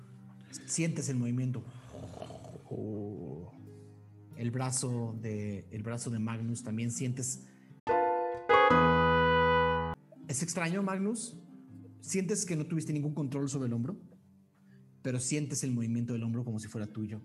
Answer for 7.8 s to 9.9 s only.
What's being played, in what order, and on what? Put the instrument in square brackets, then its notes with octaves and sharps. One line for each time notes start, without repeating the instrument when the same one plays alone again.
[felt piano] F4 B4 A5
[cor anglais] G#4 [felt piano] B4 C5 C#6
[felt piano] E2 D#6 [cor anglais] B4